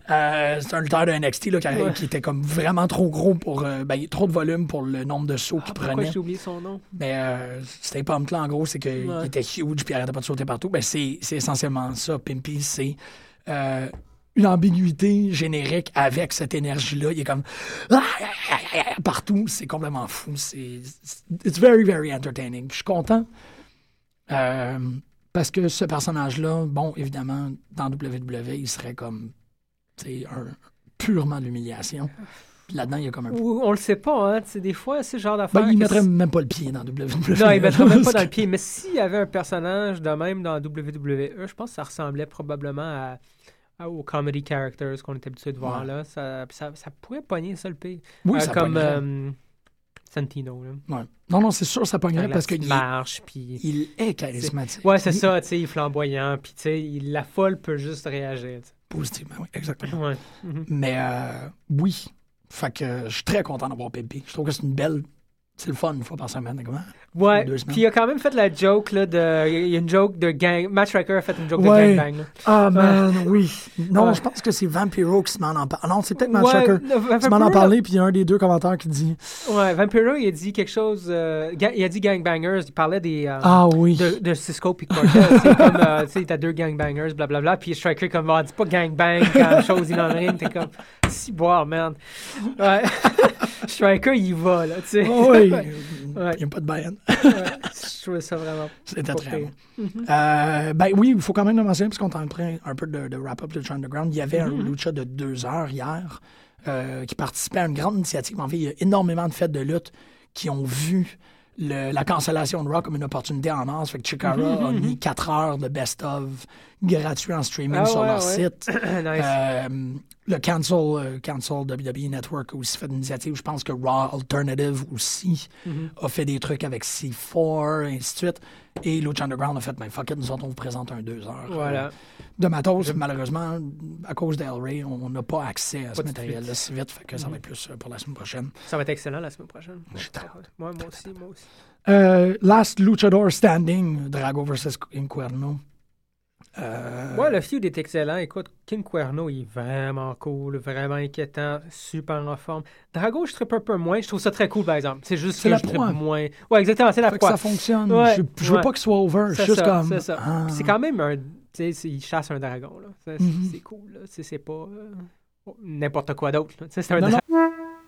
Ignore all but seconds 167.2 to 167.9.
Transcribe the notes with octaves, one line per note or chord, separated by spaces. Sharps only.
E4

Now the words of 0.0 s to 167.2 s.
Euh, c'est un lutteur de NXT là, qui, Ouais. qui était comme vraiment trop gros pour. euh, ben, trop de volume pour le nombre de sauts Ah, qu'il prenait. j'ai oublié son nom? Mais euh, Pumped, là, en gros, c'est qu'il Ouais. était huge puis il arrêtait pas de sauter partout. Ben, c'est essentiellement ça. Pimpy, c'est euh, une ambiguïté générique avec cette énergie-là. Il est comme ah, partout. C'est complètement fou. C'est it's very, very entertaining. Je suis content euh, parce que ce personnage-là, bon, évidemment, dans WWE, il serait comme tu un purement de l'humiliation. Là-dedans, il y a comme un Ou on le sait pas, hein. Des fois, c'est genre d'affaire. ben, il mettrait si- même pas le pied dans WWE. Non, il mettrait même pas dans le pied. Mais s'il y avait un personnage de même dans WWE, je pense que ça ressemblait probablement à, à- aux comedy characters qu'on est habitué de voir Ouais. là. Ça, ça, ça pourrait pogner ça le pire. Oui, Euh, ça comme Santino, là. Ouais. Non, non, c'est sûr, ça pognerait parce qu'il marche, puis... il est charismatique. Ouais, c'est Il- ça, tu sais, il est flamboyant, puis tu sais, il- la folle peut juste réagir. Positivement, oui, exactement. Ouais. Mhm. Mais euh, oui, fait que je suis très content d'avoir Pimpy. Je trouve que c'est une belle. C'est le fun une fois par semaine. Comment? Ouais, puis il a quand même fait la joke, là, de... Il y a une joke de gang... Matt Striker a fait une joke Ouais. de gangbang. Ah, man, oui. Non, Ouais. je pense que c'est Vampiro qui se m'en en parle. Non, c'est peut-être Matt Vampiro, Tu m'en en là- parlé, puis il y a un des deux commentaires qui dit Ouais, Vampiro, il a dit quelque chose... euh, il a dit gangbangers, il parlait des... euh, Ah oui. de, de Cisco puis Cortez. c'est comme, euh, tu sais, t'as deux gangbangers, blablabla. Puis Striker, comme, ah, dis pas gangbang quand chose il en ring. T'es comme, si boire, man. Ouais. Striker, il va, là, tu sais. Ah oui. Il n'y a pas de. Ouais. Je trouvais ça vraiment. C'était très bon. Euh, ben oui, il faut quand même le mentionner, parce qu'on est en train un peu de, de wrap-up Lucha Underground. Il y avait un Lucha de deux heures hier euh, qui participait à une grande initiative. En fait, il y a énormément de fêtes de lutte qui ont vu le- la cancellation de Raw comme une opportunité en masse. Fait que Chikara a mis quatre heures de best-of gratuit en streaming Ah sur ouais, leur ouais. site. nice. Euh, le Cancel, euh, Cancel WWE Network a aussi fait une initiative. Je pense que Raw Alternative aussi Mhm. a fait des trucs avec C4, et ainsi de suite. Et Lucha Underground a fait, ben fuck it, nous autres, on vous présente un deux heures. Voilà. de matos. Malheureusement, à cause d'El Rey, on n'a pas accès à ce Pas matériel-là si vite. Fait que ça va Mhm. être plus euh, pour la semaine prochaine. Ça va être excellent la semaine prochaine. J'ai très hâte. Ouais, moi aussi, moi aussi. Euh, last Luchador Standing, Drago versus Incuerno. Euh, Ouais, le feud est excellent. Écoute, King Cuerno, il est vraiment cool, vraiment inquiétant, super en forme. Drago, je trippe un peu moins. Je trouve ça très cool, par exemple. C'est juste C'est que la je trippe moins. Ouais, exactement, c'est la fait que ça fonctionne. Ouais, je, je veux ouais. pas qu'il soit over. Je C'est suis juste ça, comme. c'est ça. ah. C'est quand même un. Tu sais, il chasse un dragon, là. C'est Mhm. c'est cool, là. C'est pas. euh, n'importe quoi d'autre. un Non, dragon.